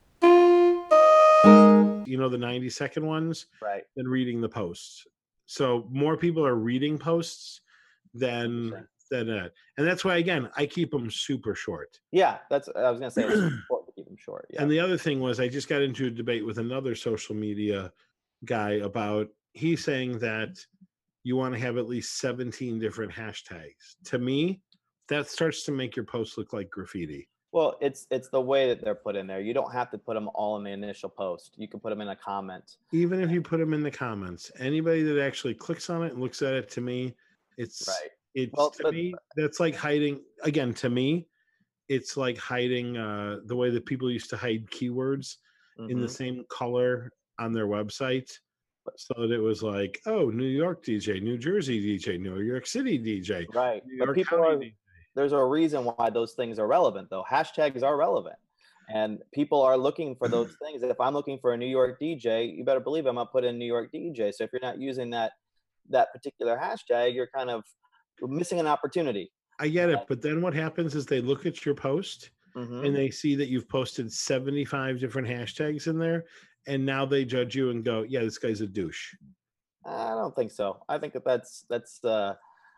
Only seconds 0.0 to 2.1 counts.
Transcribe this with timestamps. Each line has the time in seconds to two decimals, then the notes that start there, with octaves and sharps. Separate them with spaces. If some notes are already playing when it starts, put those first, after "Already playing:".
0.23 F4
0.91 D#5
1.44 G#3 D#4 A#4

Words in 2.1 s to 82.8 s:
You know, the 90 second ones, right? Than reading the posts. So more people are reading posts than And that's why again I keep them super short. Yeah, that's I was gonna say important to keep them short. Yeah. And the other thing was I just got into a debate with another social media guy about he's saying that you want to have at least 17 different hashtags. To me, that starts to make your post look like graffiti. Well, it's it's the way that they're put in there. You don't have to put them all in the initial post. You can put them in a comment. Even if you put them in the comments, anybody that actually clicks on it and looks at it, to me, it's right. It's well, to but, me that's like hiding again. To me, it's like hiding uh, the way that people used to hide keywords mm-hmm. in the mm-hmm. same color on their website, so that it was like, oh, New York DJ, New Jersey DJ, New York City DJ, right? but people are, DJ. there's a reason why those things are relevant, though. Hashtags are relevant and people are looking for those things. If I'm looking for a New York DJ, you better believe I'm gonna put in New York DJ. So if you're not using that that particular hashtag, you're kind of we're missing an opportunity. I get it, but then what happens is they look at your post mm-hmm. and they see that you've posted 75 different hashtags in there, and now they judge you and go, "Yeah, this guy's a douche." I don't think so. I think that that's that's uh,